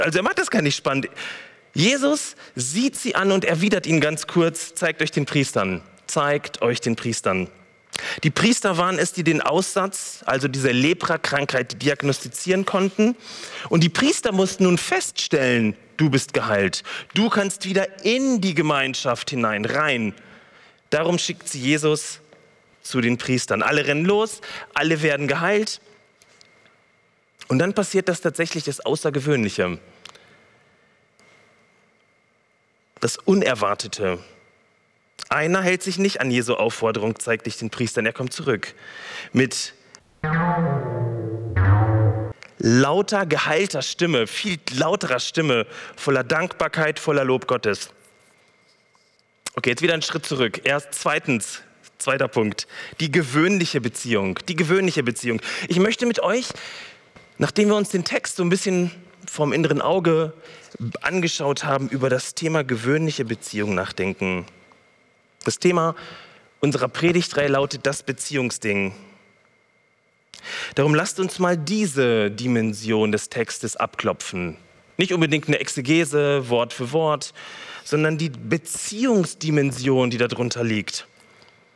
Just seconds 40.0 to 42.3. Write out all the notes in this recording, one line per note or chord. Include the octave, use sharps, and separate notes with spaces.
D#3
E3
F3
E3
C#3
B2
A#2
A2
A#2
F2
F#2
G2
G#2
A2
G2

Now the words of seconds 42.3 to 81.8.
lauter, geheilter Stimme, viel lauterer Stimme, voller Dankbarkeit, voller Lob Gottes. Okay, jetzt wieder einen Schritt zurück. Erst zweitens, zweiter Punkt, die gewöhnliche Beziehung. Die gewöhnliche Beziehung. Ich möchte mit euch, nachdem wir uns den Text so ein bisschen vom inneren Auge angeschaut haben, über das Thema gewöhnliche Beziehung nachdenken. Das Thema unserer Predigtreihe lautet das Beziehungsding. Darum lasst uns mal diese Dimension des Textes abklopfen. Nicht unbedingt eine Exegese, Wort für Wort, sondern die Beziehungsdimension, die darunter liegt.